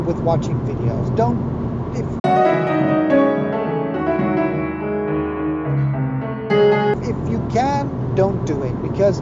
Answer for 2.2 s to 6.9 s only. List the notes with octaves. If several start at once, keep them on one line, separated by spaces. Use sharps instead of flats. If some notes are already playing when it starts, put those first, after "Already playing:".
F#2 F#4 F#5
D#5
E4 E5
E3
D#4 D#5
F#2
D#4 D#5
G#3 C#4 C#5
F#2
A3 A4
E3
D#2 F#4
E4
D#3 F#3 F#4
E4
D#2
G#3
D#2
D#3
C#2
C3
A3
F#3 G#3 G#4
G#3 G#4